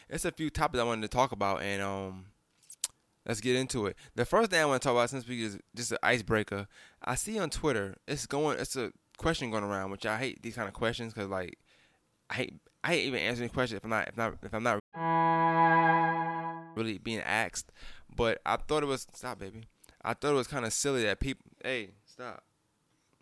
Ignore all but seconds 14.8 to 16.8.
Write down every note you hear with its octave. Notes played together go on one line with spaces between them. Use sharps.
E3 G#5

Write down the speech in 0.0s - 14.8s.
It's a few topics I wanted to talk about, and um, let's get into it. The first thing I want to talk about since we is just an icebreaker. I see on Twitter it's going. It's a question going around, which I hate these kind of questions because like I hate I hate even answering questions if I'm not if not if I'm not